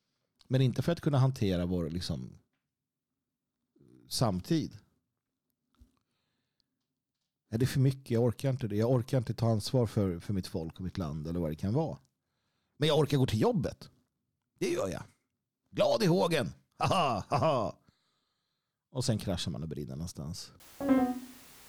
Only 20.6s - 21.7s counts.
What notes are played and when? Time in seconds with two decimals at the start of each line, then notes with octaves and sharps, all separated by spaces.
20.81 C#4
20.89 C4
20.97 B3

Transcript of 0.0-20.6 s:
Men inte för att kunna hantera vår liksom, samtid. Är det för mycket? Jag orkar inte det. Jag orkar inte ta ansvar för, för mitt folk och mitt land eller vad det kan vara. Men jag orkar gå till jobbet. Det gör jag. Glad i hågen. Haha, haha. Och sen kraschar man och brinner någonstans.